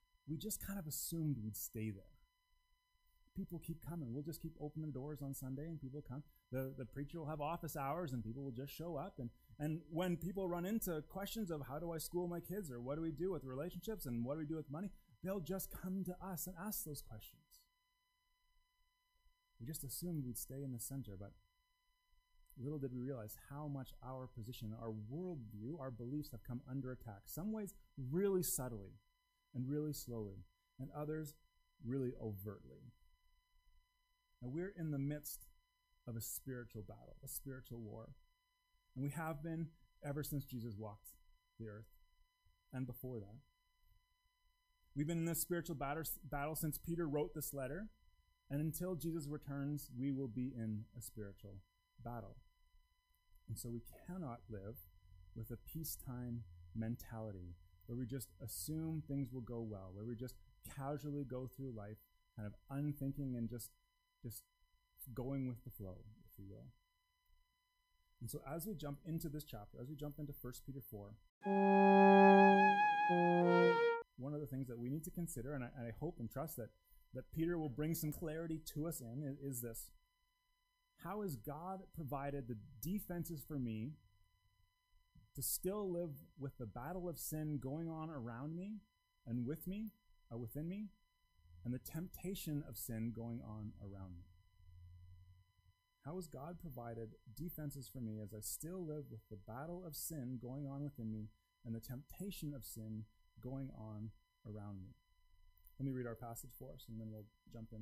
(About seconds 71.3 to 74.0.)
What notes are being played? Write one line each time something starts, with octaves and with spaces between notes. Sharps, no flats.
G3 G#5
F3
A#4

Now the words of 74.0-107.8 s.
one of the things that we need to consider, and I, and I hope and trust that, that Peter will bring some clarity to us in, is, is this. How has God provided the defenses for me to still live with the battle of sin going on around me and with me, uh, within me, and the temptation of sin going on around me? How has God provided defenses for me as I still live with the battle of sin going on within me and the temptation of sin going on around me? Let me read our passage for us and then we'll jump in.